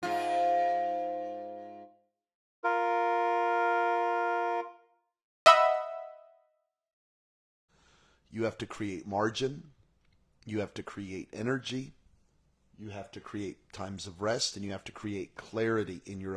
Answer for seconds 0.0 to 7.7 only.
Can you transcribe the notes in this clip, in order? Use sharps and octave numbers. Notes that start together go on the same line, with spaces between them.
G#2 F4
F4 A#4
D#5 E5 F#5 B5 E6